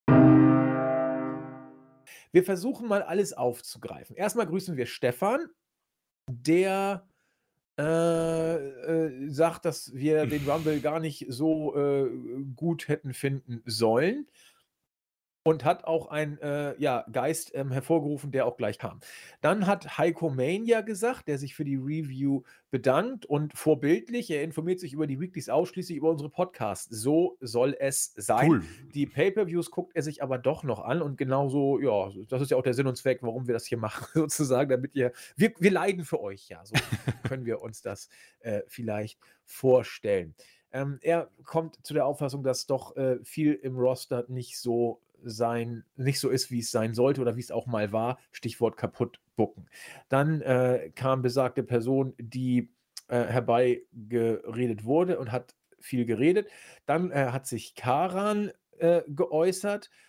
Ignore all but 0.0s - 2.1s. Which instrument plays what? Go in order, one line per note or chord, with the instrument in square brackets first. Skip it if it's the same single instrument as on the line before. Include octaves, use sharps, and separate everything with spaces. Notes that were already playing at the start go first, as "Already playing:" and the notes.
[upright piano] C3 D#3